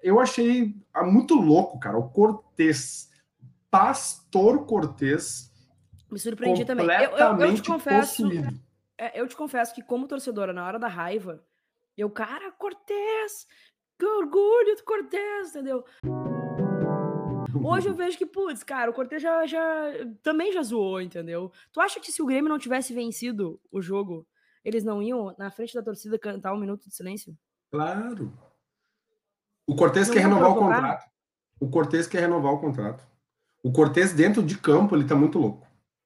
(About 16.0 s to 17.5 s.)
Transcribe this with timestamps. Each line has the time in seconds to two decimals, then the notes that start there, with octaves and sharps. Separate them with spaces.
16.04 C3 D#4 F#4
16.25 D#3 A#3 B3 C#5
16.57 D3 E3 F#3 G3 G4 B4
16.81 D3 D#3 D4 E4 G4 A4
17.28 B2 D4 G4